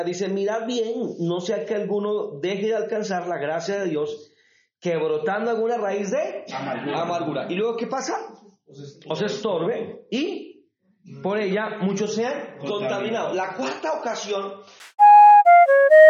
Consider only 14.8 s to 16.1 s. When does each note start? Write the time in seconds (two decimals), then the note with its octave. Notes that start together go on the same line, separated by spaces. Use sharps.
15.00 G#5
15.45 F5
15.67 C#5
15.90 D#5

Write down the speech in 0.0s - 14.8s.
dice, mirad bien, no sea que alguno deje de alcanzar la gracia de Dios, que brotando alguna raíz de amargura. ¿Y luego qué pasa? Os estorbe y por ella muchos sean contaminados. La cuarta ocasión